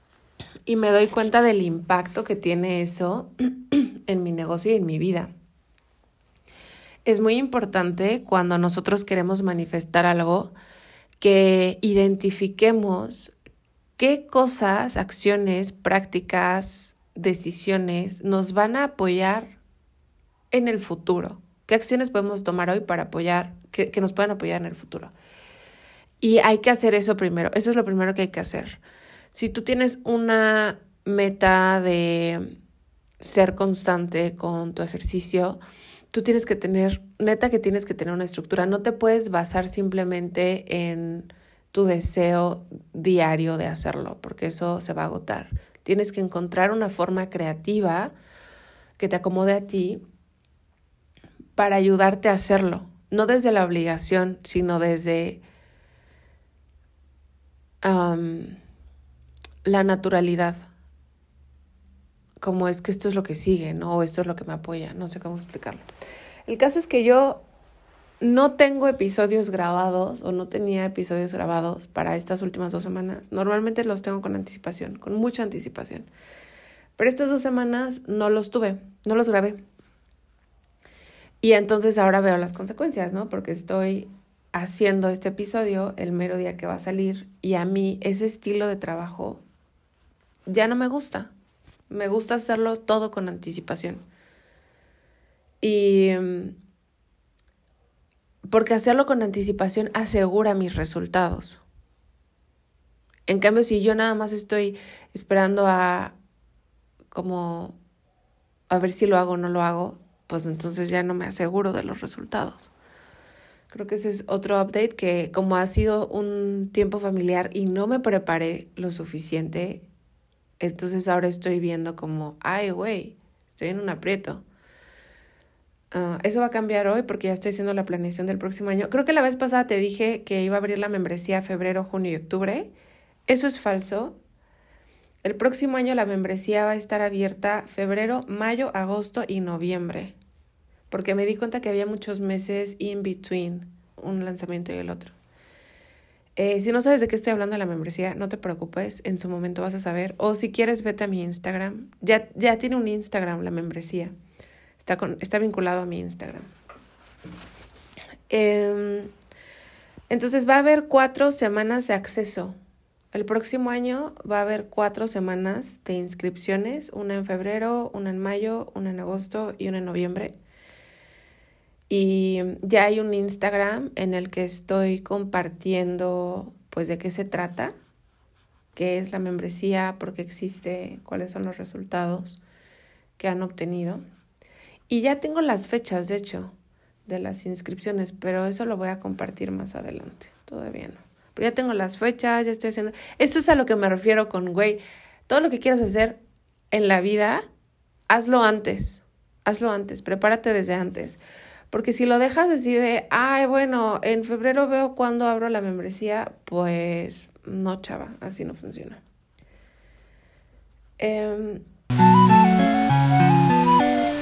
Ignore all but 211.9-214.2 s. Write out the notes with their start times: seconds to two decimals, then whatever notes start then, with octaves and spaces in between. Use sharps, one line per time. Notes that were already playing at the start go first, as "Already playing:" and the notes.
Already playing: B2
211.99 F#3 A5
212.14 B5
212.29 A3 A5
212.44 F#5
212.59 C#4 F5
212.74 F#5
212.89 C#3 G#5
213.09 F#5
213.20 F3
213.29 G#5
213.49 B3 A5
213.65 B5
213.80 D4 F#5
213.95 F5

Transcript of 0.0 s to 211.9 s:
Y me doy cuenta del impacto que tiene eso en mi negocio y en mi vida es muy importante cuando nosotros queremos manifestar algo que identifiquemos qué cosas, acciones, prácticas, decisiones nos van a apoyar en el futuro. ¿Qué acciones podemos tomar hoy para apoyar, que, que nos puedan apoyar en el futuro? Y hay que hacer eso primero. Eso es lo primero que hay que hacer. Si tú tienes una meta de ser constante con tu ejercicio, tú tienes que tener, neta que tienes que tener una estructura, no te puedes basar simplemente en tu deseo diario de hacerlo, porque eso se va a agotar. Tienes que encontrar una forma creativa que te acomode a ti para ayudarte a hacerlo, no desde la obligación, sino desde la naturalidad. Como es que esto es lo que sigue, ¿no? O esto es lo que me apoya, no sé cómo explicarlo. El caso es que yo no tengo episodios grabados o no tenía episodios grabados para estas últimas dos semanas. Normalmente los tengo con anticipación, con mucha anticipación. Pero estas dos semanas no los tuve, no los grabé. Y entonces ahora veo las consecuencias, ¿no? Porque estoy haciendo este episodio el mero día que va a salir y a mí ese estilo de trabajo ya no me gusta. Me gusta hacerlo todo con anticipación. Y mm, porque hacerlo con anticipación asegura mis resultados. En cambio, si yo nada más estoy esperando a como a ver si lo hago o no lo hago, pues entonces ya no me aseguro de los resultados. Creo que ese es otro update que como ha sido un tiempo familiar y no me preparé lo suficiente, entonces ahora estoy viendo como, ay, güey, estoy en un aprieto. Ah, eso va a cambiar hoy porque ya estoy haciendo la planeación del próximo año. Creo que la vez pasada te dije que iba a abrir la membresía febrero, junio y octubre. Eso es falso. El próximo año la membresía va a estar abierta febrero, mayo, agosto y noviembre porque me di cuenta que había muchos meses in between un lanzamiento y el otro. Eh, si no sabes de qué estoy hablando de la membresía, no te preocupes, en su momento vas a saber. O si quieres, vete a mi Instagram. Ya, ya tiene un Instagram la membresía. Está, con, está vinculado a mi Instagram. Em, entonces va a haber cuatro semanas de acceso. El próximo año va a haber cuatro semanas de inscripciones, una en febrero, una en mayo, una en agosto y una en noviembre. Y ya hay un Instagram en el que estoy compartiendo pues de qué se trata, qué es la membresía, por qué existe, cuáles son los resultados que han obtenido. Y ya tengo las fechas, de hecho, de las inscripciones, pero eso lo voy a compartir más adelante. Todavía no. Pero ya tengo las fechas, ya estoy haciendo... Eso es a lo que me refiero con, güey, todo lo que quieras hacer en la vida, hazlo antes. Hazlo antes, prepárate desde antes. Porque si lo dejas así de, ay, bueno, en febrero veo cuándo abro la membresía, pues no, chava, así no funciona. Em,